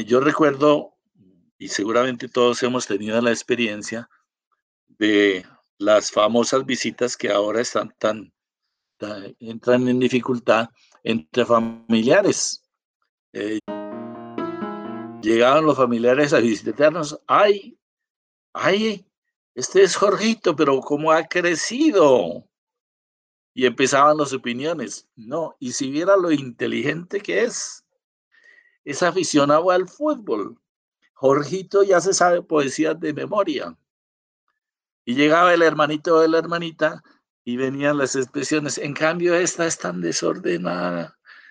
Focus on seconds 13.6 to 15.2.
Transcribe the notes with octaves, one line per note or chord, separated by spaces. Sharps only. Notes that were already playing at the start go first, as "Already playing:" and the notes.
G#3 D#4
A#2
A#2
F3 E4
G#3
A#2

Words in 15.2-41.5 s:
llegaban los familiares a visitarnos, ay, ay, este es Jorgito, pero ¿cómo ha crecido? Y empezaban las opiniones. No, y si viera lo inteligente que es, es aficionado al fútbol. Jorgito ya se sabe poesías de memoria. Y llegaba el hermanito o la hermanita y venían las expresiones. En cambio, esta es tan desordenada.